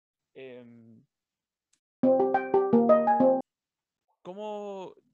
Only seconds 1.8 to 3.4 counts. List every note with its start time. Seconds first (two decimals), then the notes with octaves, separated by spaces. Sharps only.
2.03 C4
2.20 G4
2.34 G5
2.54 G4
2.73 A#3
2.89 D#5
3.07 G#5
3.20 C4